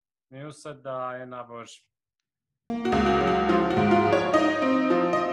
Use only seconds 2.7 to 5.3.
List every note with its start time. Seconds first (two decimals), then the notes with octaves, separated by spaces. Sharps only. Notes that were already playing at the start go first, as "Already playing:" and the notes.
Already playing: A#3
2.85 F#4
2.92 C#2
3.06 F#4
3.21 F#3
3.27 F#4
3.49 F3 F4
3.70 F#4
3.77 G#2
3.91 F4
4.05 F3
4.13 C#5
4.33 D#4 D#5
4.62 C4
4.90 F3
5.13 D#5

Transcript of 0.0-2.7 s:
մյուսը դա այնա որ